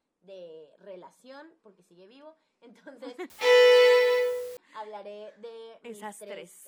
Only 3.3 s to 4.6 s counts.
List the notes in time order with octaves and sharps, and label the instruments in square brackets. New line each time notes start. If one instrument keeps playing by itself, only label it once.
[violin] A4 B4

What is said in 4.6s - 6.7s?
hablaré de mis Esas tres.